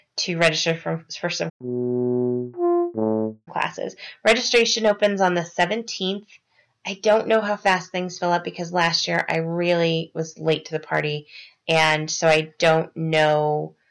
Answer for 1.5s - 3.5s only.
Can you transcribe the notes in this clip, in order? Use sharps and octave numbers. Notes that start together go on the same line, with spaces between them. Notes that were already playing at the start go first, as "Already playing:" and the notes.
B2
F4
A2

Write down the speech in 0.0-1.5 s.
to register for, for some